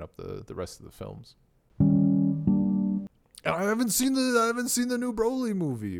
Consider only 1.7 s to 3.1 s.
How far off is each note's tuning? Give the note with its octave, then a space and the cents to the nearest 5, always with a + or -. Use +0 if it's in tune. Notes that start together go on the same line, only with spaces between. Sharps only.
D#3 +0 G3 +0 C#4 +0
G3 -10 A#3 +0 D4 +0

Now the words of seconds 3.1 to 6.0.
And I haven't seen the I haven't seen the new Broly movie.